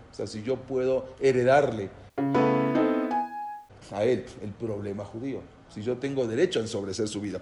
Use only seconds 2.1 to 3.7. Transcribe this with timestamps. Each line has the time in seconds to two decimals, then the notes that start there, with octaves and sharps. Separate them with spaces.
2.18 C#3
2.34 C#3 A3 B3 E4 B4
2.75 C4 D#4 A4
3.11 G#5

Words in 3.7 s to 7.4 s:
a él el problema judío, si yo tengo derecho a ensombrecer su vida.